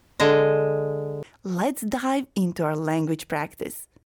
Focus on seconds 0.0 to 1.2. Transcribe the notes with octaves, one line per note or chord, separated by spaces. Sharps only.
D3 G#3 D#5